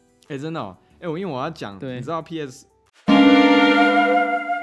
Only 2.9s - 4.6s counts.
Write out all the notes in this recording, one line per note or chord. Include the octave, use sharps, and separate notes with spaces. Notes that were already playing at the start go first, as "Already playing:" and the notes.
G#3 A#3 C#4 D4 A#4 B4 F5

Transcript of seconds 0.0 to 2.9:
哎，真的，哎，我因为我要讲，你知道 PS。